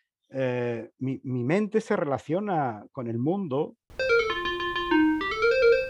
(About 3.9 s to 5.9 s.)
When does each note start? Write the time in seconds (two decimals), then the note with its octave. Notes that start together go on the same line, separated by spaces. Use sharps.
3.99 C5
4.09 A#4
4.19 A4
4.30 F4
4.45 F4
4.60 F4
4.76 F4
4.91 D#4
5.21 G4
5.31 A4
5.42 A#4
5.51 C5
5.62 A#4
5.72 C5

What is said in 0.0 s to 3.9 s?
Eh, mi, mente se relaciona con el mundo